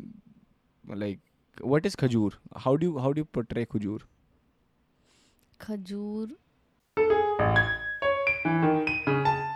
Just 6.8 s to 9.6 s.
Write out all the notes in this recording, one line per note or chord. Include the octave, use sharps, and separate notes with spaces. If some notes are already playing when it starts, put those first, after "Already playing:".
A4
G#4
A1
G#6
C#5
D7
E3
D#3
D#7
C#3
A5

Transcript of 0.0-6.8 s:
लाइक व्हाट इज़ खजूर? How do how do portray खजूर? खजूर